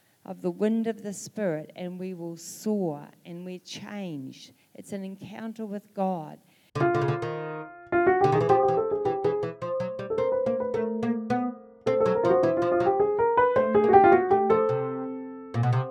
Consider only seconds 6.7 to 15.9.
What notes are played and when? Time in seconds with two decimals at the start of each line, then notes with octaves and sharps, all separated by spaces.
6.75 D3
6.80 C#3 F4
6.95 D3
7.01 C#3
7.08 D3
7.22 D#3
7.92 F4
8.07 F#4
8.21 D3 G4
8.32 D#3 G#4
8.40 E3
8.49 F3 G4
8.63 G4
8.68 E3
8.77 A4
8.91 G#4
9.05 E3 G4
9.24 E3 G#4
9.43 E3
9.62 F3
9.80 F#3
9.99 G3
10.10 A4
10.18 C4 A#4
10.32 B4
10.46 A#3 C5
10.60 B4
10.74 A3 A#4
11.03 A#3
11.30 B3
11.86 C4 A4
12.00 A4
12.06 F#3
12.15 A#4
12.23 F3 F4
12.29 F#4
12.43 E3 E4
12.57 F3 F4
12.72 F4
12.80 F#3
12.86 G4
13.00 G#4
13.19 A#4
13.37 B4
13.56 A3 C5
13.75 G#4
13.84 A#3
13.88 F#4
13.93 G4
14.04 F4
14.12 B3 F#4
14.30 A3 G4
14.50 F3 A4
14.69 C3
15.54 A#2
15.63 B2
15.73 C3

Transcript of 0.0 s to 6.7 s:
of the wind of the Spirit and we will soar and we're changed. It's an encounter with God.